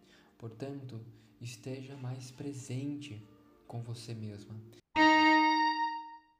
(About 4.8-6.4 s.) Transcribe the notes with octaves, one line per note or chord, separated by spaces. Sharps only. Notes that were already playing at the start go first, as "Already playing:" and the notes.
D#4 A#5